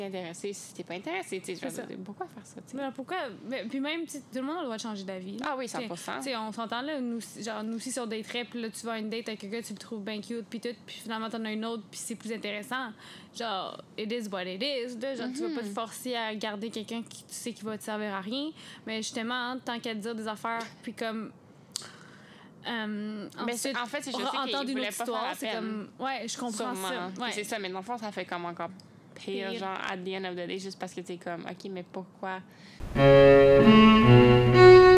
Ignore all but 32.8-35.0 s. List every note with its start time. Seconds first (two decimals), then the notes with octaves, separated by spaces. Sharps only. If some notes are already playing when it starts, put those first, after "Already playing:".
32.97 C#3
33.63 A3
34.05 B2
34.56 F#4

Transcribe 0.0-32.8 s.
intéressé, si t'es pas intéressé, tu sais, ça. pourquoi faire ça, tu sais? Pourquoi? Mais, puis même, tout le monde a le droit de changer d'avis. Ah oui, Tu sais, 100%. Tu sais, on s'entend là, nous, genre, nous aussi sur des trips, là, tu vas à une date avec quelqu'un, tu le trouves bien cute, puis tout, puis finalement, t'en as une autre, puis c'est plus intéressant. Genre, it is what it is, là. Genre, tu vas pas te forcer à garder quelqu'un qui tu sais qui va te servir à rien. Mais justement, hein, tant qu'à dire des affaires, puis comme. Euh, Mais ensuite, en fait, c'est- je sais qu'il entendre une autre pas faire histoire, c'est comme. Ouais, je comprends Sûrement. ça. Ouais. C'est ça, mais dans le fond, ça fait comme encore pire, Pire. genre, at the end of the day, juste parce que t'es comme, OK, mais pourquoi?